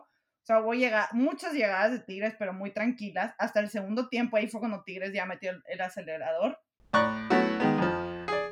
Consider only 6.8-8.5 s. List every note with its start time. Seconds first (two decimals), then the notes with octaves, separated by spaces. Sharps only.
6.93 A2 D5 A#5 C#6 F#6
7.30 F#3 A3 B3 C#4 E4 F#4
7.60 D#3 G#3 B3
7.78 F2 F3
8.28 G#4 D5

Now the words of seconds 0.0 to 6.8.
O sea, hubo llega muchas llegadas de Tigres, pero muy tranquilas. Hasta el segundo tiempo, ahí fue cuando Tigres ya metió el, el acelerador